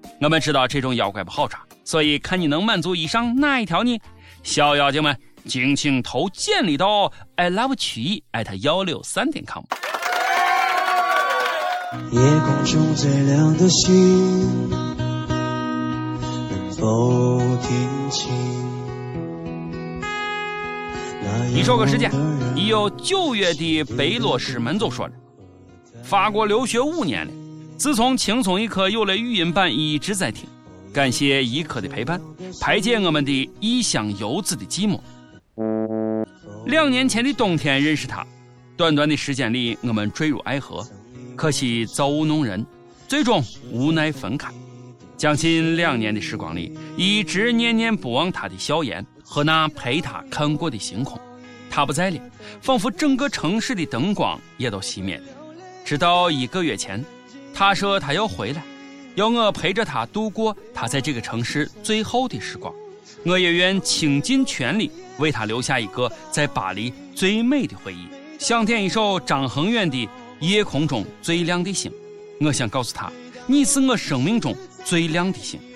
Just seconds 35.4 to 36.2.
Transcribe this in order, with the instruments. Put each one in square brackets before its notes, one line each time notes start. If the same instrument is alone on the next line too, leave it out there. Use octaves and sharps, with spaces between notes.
[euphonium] A2
A2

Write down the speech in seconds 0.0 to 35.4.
我们知道这种妖怪不好抓，所以看你能满足以上哪一条呢？小妖精们。敬请投简历到 i love 曲艺艾特幺六三点 com。夜空中最亮的星，能否听清？一首歌时间，已有九月的北落师门就说了，法国留学五年了，自从轻松一刻有了语音版，一直在听，感谢一刻的陪伴，排解我们的异乡游子的寂寞。